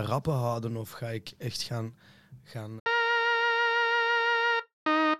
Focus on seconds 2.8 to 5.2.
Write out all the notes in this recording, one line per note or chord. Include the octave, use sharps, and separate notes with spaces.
A#4
D#4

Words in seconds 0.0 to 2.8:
rappen houden of ga ik echt gaan, gaan,